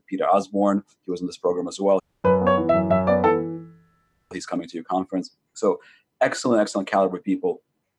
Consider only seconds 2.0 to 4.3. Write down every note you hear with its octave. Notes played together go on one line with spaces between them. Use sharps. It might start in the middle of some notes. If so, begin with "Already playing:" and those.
F#2 B4
B3
C#5
E3
E5
F#2
F#2 E5
B3 D5
E3 A4